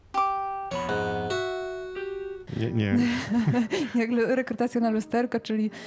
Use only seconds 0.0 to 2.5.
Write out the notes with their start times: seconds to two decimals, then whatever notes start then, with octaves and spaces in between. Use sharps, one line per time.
0.14 G4 D6
0.71 F2 B3 C#5 B5
0.89 G#2 F#5
1.30 F#4 E5
1.96 G4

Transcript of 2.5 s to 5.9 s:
Nie. nie. jak rekrutacja na lusterko, czyli